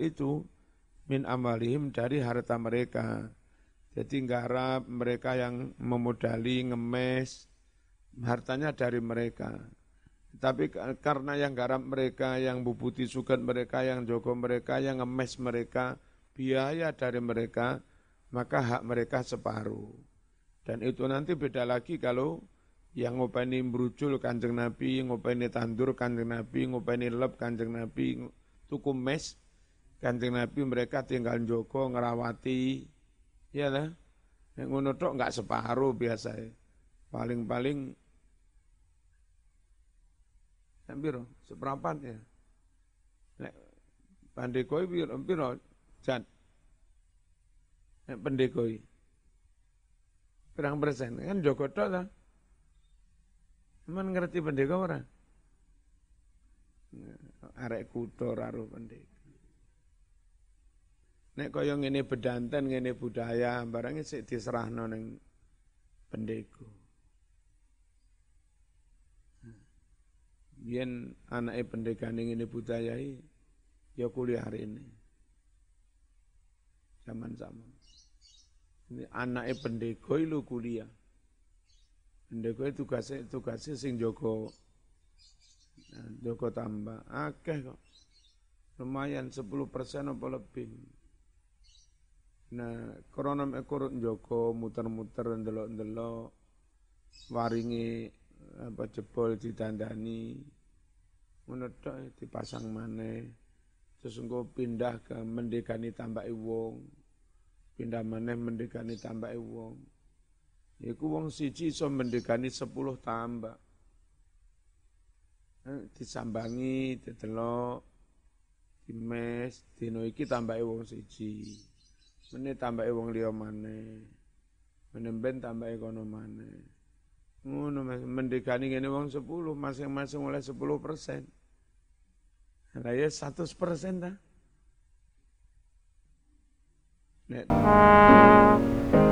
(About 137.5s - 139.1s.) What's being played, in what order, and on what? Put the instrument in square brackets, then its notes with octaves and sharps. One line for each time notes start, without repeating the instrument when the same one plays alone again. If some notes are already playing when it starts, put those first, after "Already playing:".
Already playing: [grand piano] G2 D#3 G3 A#3
[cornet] G#3
[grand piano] A#2 G3 A#3 C#4 G#4
D#3 G#3 C4